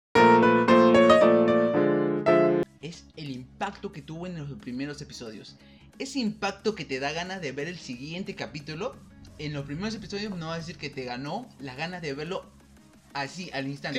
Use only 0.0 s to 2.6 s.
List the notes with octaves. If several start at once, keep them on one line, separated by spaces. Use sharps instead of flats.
A#2 F3 A3 A#4
B4
A#2 F3 A3 C5
C#5
D#5
A#2 F3 A3 D5
D5
D3 F3 G#3
D3 F3 G#3 E5